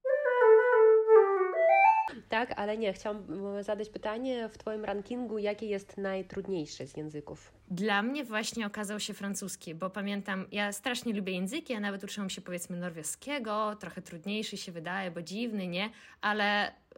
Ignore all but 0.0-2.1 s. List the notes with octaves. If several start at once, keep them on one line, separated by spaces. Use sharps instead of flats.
C5
D5
B4
A4
B4
A4
A4
G4
F#4
E5
G5
A5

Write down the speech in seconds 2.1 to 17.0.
tak, ale nie, chciałam zadać pytanie w Twoim rankingu, jaki jest najtrudniejszy z języków? Dla mnie właśnie okazał się francuski, bo pamiętam, ja strasznie lubię języki, ja nawet uczyłam się powiedzmy norweskiego, trochę trudniejszy się wydaje, bo dziwny, nie? Ale